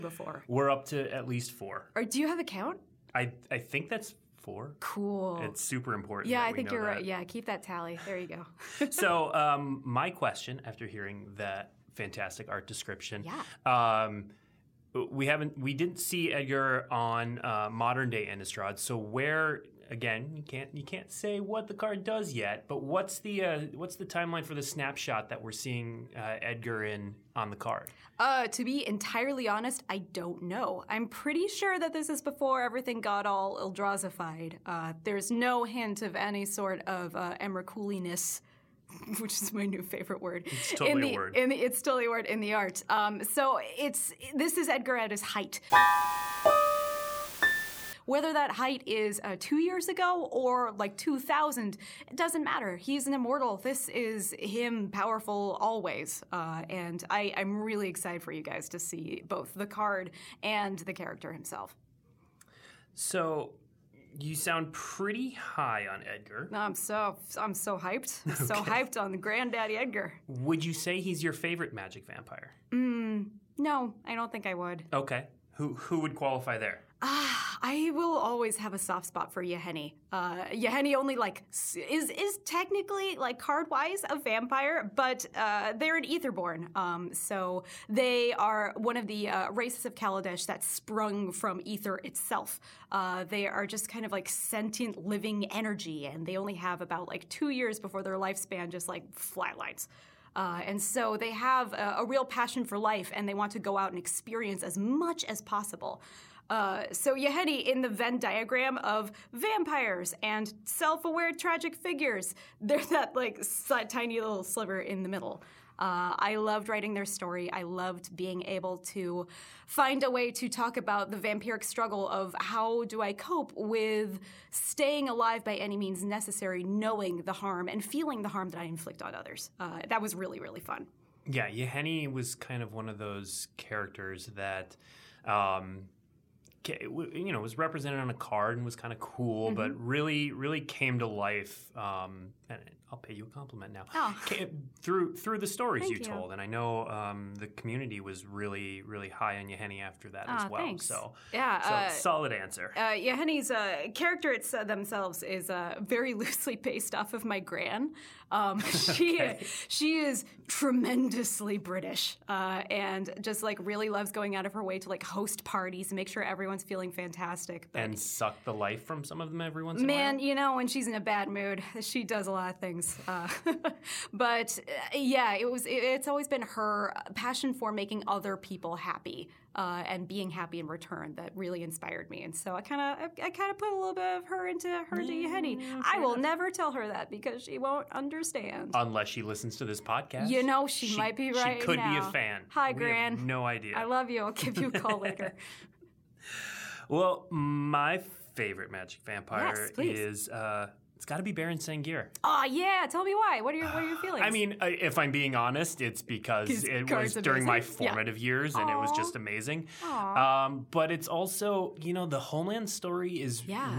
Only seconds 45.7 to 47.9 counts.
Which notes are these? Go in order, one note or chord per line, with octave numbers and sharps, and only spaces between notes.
G#5 B5 D6 G6 A6 A#6
D5 D#6
A6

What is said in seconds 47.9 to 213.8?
Whether that height is uh, two years ago or like 2000, it doesn't matter. He's an immortal. This is him, powerful always. Uh, and I, I'm really excited for you guys to see both the card and the character himself. so you sound pretty high on edgar I'm so I'm so hyped. So hyped on Granddaddy Edgar. would you say he's your favorite magic vampire mm, No, I don't think I would. okay who who would qualify there ah, I will always have a soft spot for Yahenni. Uh, Yahenni only like is is technically like card wise a vampire, but uh, they're an Aetherborn. Um, so they are one of the uh, races of Kaladesh that sprung from Aether itself. Uh, they are just kind of like sentient living energy, and they only have about like two years before their lifespan just like flatlines. Uh, and so they have a, a real passion for life and they want to go out and experience as much as possible. Uh, so Yahenni in the Venn diagram of vampires and self-aware tragic figures, they're that like tiny little sliver in the middle. Uh, I loved writing their story. I loved being able to find a way to talk about the vampiric struggle of how do I cope with staying alive by any means necessary, knowing the harm and feeling the harm that I inflict on others. Uh, that was really, really fun. Yeah, Yahenni was kind of one of those characters that, um, you know, was represented on a card and was kind of cool, but Mm-hmm. really, really came to life. Um, and I'll pay you a compliment now. Oh. Through through the stories you, you. told, and I know um, the community was really, really high on Yahenni after that Ah, as well. thanks. So, Yeah, so uh, solid answer. Uh, Yahenni's uh, character it's, uh, themselves is uh, very loosely based off of my gran. Um, she she is tremendously British uh, and just like really loves going out of her way to like host parties and make sure everyone's feeling fantastic. But and suck the life from some of them every once in a Man, while. you know, when she's in a bad mood, she does a lot of things. Uh, but uh, yeah, it was. It, it's always been her passion for making other people happy uh, and being happy in return that really inspired me. And so I kind of, I, I kind of put a little bit of her into her to Yahenni. I will never tell her that because she won't understand. Unless she listens to this podcast. you know, she, might be right She could now. be a fan. Hi, We have Gran. no idea. I love you. I'll give you a call later. Well, my favorite magic vampire Yes, is uh, it's got to be Baron Sengir. Oh yeah, tell me why. What are your What are your feelings? I mean, uh, if I'm being honest, it's because it was during my amazing. Yeah. formative years and it was just amazing. Um, but it's also, you know, the Homeland story is Yeah.